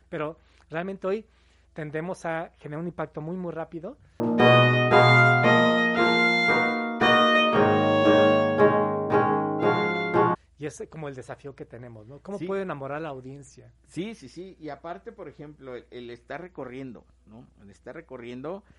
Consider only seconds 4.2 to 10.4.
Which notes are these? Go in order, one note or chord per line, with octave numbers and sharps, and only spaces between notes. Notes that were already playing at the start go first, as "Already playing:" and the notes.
Already playing: A#2 F3 A#3 D#4
B2 G#3 B3 F#4 D#5
B2 G#3 B3 F#4 F5
F3 A#3 F4 A#4 D#5
F3 A#3 F4 A#4 F5
A#3 D#4 F#4 B4
A#3 D#4 F#4 B4 D#5
G#2 D#3 A#3 C#5
G#2 D#3 A#3
D#3 G#3 C#4
D#3 G#3 C#4
F3 G#3 C#4 F#4 F5
F3 G#3 C#4 F#4